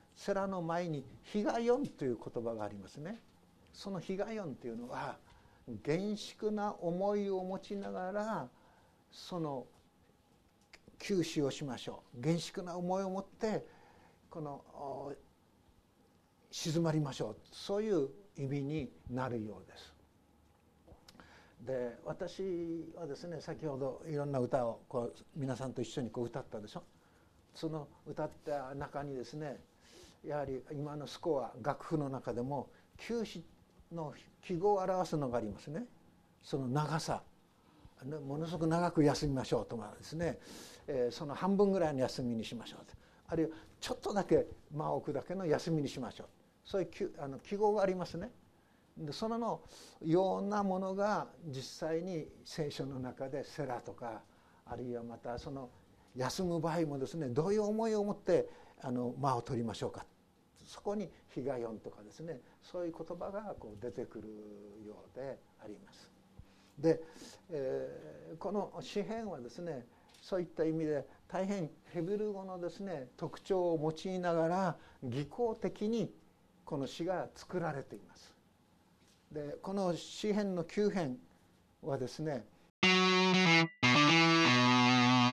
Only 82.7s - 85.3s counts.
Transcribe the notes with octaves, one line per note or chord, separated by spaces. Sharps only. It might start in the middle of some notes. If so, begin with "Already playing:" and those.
F#3
F#3
E3
B2
D3
E3
B2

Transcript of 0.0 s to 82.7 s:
セラの前に「日が4」という言葉がありますね。その「日が4」というのは 厳粛な思いを持ちながらその休止をしましょう厳粛な思いを持ってこの静まりましょうそういう意味になるようです。で私はですね先ほどいろんな歌をこう皆さんと一緒にこう歌ったでしょその歌った中にですねやはり今のスコア楽譜の中でも休止の記号を表すのがありますね。その長さ。ものすごく長く休みましょうとかですね、えー、その半分ぐらいの休みにしましょうあるいはちょっとだけ間を置くだけの休みにしましょう。そういうあの記号がありますね。でそのようなものが実際に聖書の中でセラとかあるいはまたその休む場合もですねどういう思いを持ってあの間を取りましょうかそこに「日が四」とかですねそういう言葉がこう出てくるようであります。で、えー、この詩篇はですねそういった意味で大変ヘブル語のですね特徴を用いながら技巧的にこの詩が作られています。でこの詩篇の9編 はですね